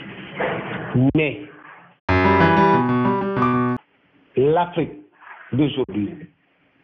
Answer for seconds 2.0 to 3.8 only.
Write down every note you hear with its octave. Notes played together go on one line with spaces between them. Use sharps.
F#2
G3
E3
G3
B2
B2
G3
G3
B2
D6
B2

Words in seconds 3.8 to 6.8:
l'Afrique d'aujourd'hui